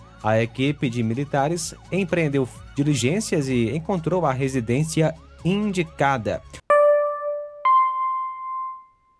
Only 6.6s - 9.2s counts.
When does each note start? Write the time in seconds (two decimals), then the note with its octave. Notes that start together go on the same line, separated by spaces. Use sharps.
6.70 D5
7.65 C6